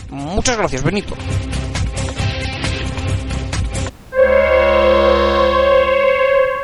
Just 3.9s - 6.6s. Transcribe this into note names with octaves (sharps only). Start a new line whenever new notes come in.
C#2 C5 C#5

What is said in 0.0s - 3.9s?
Muchas gracias, Benito.